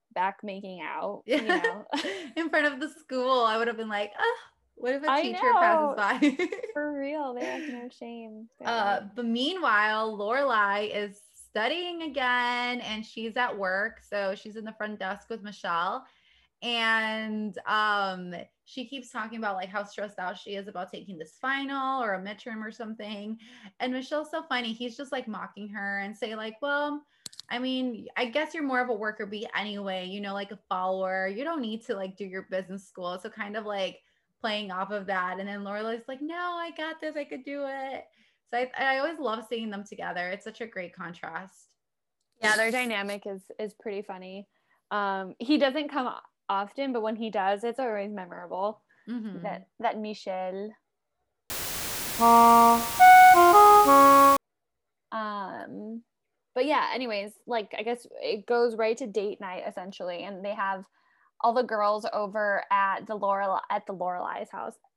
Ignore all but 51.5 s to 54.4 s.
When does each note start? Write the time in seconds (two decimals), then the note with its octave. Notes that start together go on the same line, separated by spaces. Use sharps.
52.21 A#3
53.00 F#5
53.35 F4
53.53 G#4
53.87 C#4